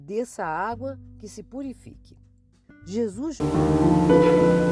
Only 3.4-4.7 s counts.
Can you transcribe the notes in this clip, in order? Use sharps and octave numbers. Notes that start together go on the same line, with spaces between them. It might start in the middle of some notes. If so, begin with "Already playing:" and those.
Already playing: D#2 D3
D#2
F3
D3 B4
F2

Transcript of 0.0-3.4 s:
desça a água, que se purifique. Jesus